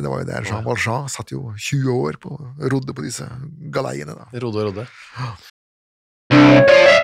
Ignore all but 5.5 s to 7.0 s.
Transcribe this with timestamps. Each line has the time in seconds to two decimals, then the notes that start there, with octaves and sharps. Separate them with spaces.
6.32 C2 D4
6.48 C#5
6.68 F3 D5
6.86 E5 F5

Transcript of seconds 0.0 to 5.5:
det var jo der Jean Valjean satt jo 20 år på, rodde på disse galeiene da. Rodde og rodde.